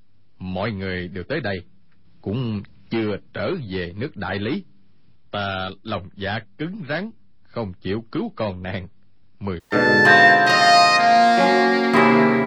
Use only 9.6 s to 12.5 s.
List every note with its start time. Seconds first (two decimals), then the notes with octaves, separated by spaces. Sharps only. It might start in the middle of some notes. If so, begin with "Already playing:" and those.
9.72 G#2 B2 D3 A5
10.05 B3 C4 F4
10.46 F3 F4 D#5
10.99 A#3
11.38 F#3 C#4
11.93 D#2 C3 C#4 D4 E4 G#4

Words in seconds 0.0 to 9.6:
Mọi người đều tới đây, cũng chưa trở về nước đại lý. Ta lòng dạ cứng rắn, không chịu cứu con nàng. Mười